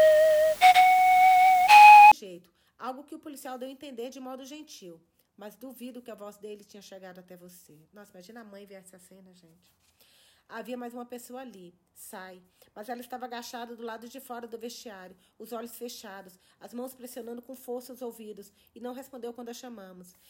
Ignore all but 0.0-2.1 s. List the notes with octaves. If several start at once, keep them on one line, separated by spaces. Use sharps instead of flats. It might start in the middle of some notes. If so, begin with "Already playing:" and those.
Already playing: D#5
F#5
F#5
G#5